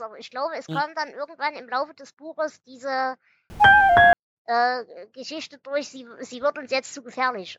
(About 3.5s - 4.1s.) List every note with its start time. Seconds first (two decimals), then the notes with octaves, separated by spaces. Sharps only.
3.60 G#5
3.64 G5 G6
3.73 G#5
3.81 G5
3.89 F5
3.97 G#6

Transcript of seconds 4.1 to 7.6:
äh, Geschichte durch, sie, sie wird uns jetzt zu gefährlich.